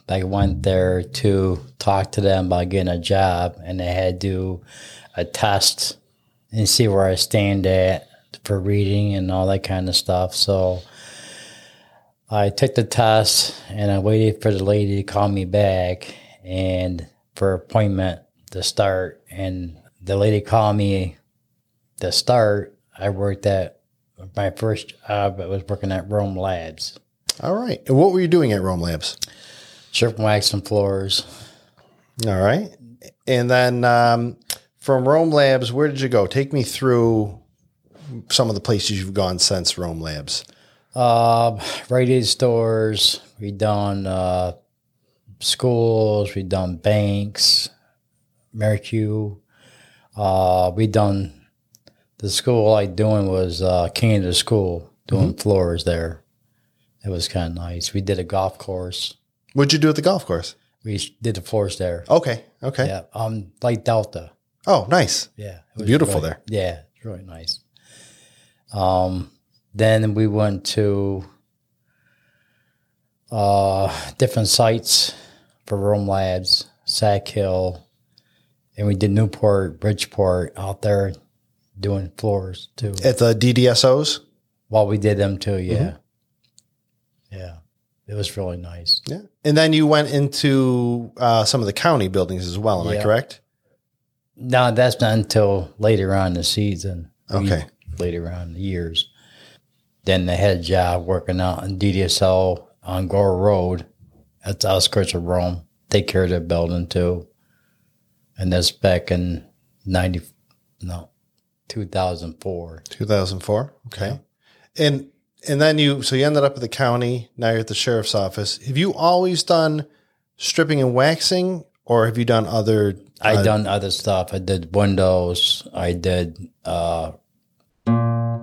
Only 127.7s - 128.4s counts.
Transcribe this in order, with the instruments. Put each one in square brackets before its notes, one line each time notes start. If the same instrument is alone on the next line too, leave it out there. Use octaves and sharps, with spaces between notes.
[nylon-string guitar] A#2